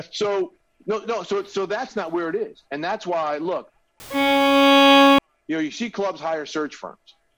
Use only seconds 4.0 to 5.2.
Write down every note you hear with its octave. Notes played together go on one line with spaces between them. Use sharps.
C#4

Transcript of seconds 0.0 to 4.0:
So no, no. So so that's not where it is, and that's why look,